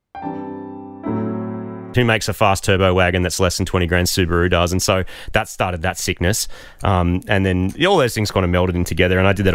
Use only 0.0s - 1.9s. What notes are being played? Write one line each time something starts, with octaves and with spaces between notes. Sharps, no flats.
G5
G2 E3 G3 C4 A5
A2 F#3 A3 C4 E4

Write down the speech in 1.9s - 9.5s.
Who makes a fast turbo wagon that's less than twenty grand? Subaru does, and so that started that sickness. Um, and then all those things kind of melded in together, and I did that